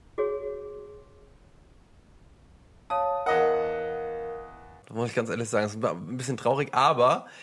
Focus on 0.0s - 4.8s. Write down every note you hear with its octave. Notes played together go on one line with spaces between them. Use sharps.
F#4 G#4 C#5
C#5 F5 A5 D#6
E2 A#4 D#5 F5 F#5